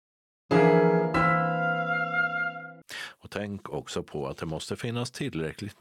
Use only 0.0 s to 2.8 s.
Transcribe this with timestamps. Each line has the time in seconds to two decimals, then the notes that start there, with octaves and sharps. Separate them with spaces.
0.51 D3 E3 F3 A#3 G#4 A#4 E5
1.14 E3 C4 E4 F5 E6 B6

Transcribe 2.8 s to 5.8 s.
Och tänk också på att det måste finnas tillräckligt